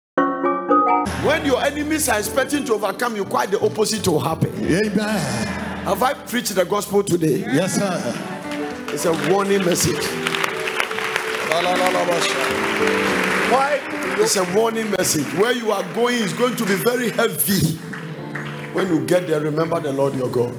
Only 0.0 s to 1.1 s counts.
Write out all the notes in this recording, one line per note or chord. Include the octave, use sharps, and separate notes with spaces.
C#4 F4 C5 E5 C#6 E6
F4 C#5 G#5 D6
D4 A#4 C5 D#6
F#5 G#5 A#5